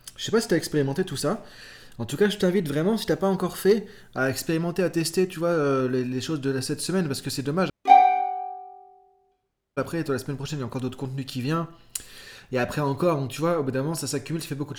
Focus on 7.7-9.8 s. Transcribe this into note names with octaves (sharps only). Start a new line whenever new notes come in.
G4 F#5 G5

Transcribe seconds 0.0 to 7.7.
Je sais pas si tu as expérimenté tout ça. En tout cas, je t'invite vraiment, si t'as pas encore fait, à expérimenter, à tester, tu vois, euh, les, choses de cette semaine, parce que c'est dommage.